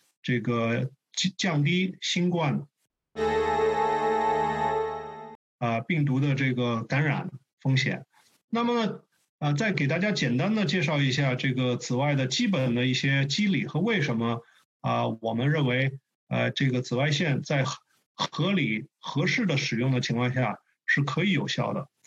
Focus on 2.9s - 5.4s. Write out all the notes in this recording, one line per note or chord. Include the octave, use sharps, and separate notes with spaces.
D#2 A3 G#4 A4 A#6